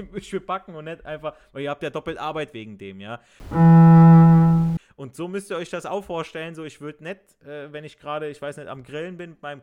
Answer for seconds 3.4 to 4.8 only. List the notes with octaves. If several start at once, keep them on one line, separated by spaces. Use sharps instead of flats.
E3